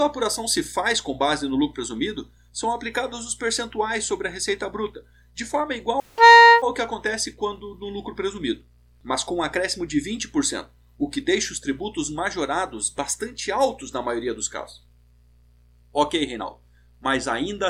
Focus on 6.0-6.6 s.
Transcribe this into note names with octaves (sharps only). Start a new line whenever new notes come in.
A#4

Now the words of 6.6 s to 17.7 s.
ao que acontece quando no lucro presumido, mas com um acréscimo de 20%, o que deixa os tributos majorados bastante altos na maioria dos casos. Ok, Reinaldo, mas ainda